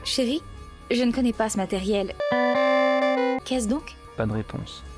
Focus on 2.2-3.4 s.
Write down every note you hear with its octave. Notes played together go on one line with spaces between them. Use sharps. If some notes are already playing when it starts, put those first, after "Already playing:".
Already playing: D5
B3
C4 D5
D5
B4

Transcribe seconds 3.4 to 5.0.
Qu'est-ce donc? Pas de réponse,